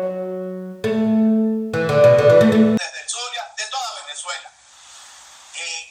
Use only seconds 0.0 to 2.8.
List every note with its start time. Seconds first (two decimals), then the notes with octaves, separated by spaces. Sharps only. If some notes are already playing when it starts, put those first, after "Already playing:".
Already playing: F#3
0.84 A3
1.74 E3
1.89 D3
2.04 B2
2.18 D3
2.30 E3
2.41 A3
2.52 A3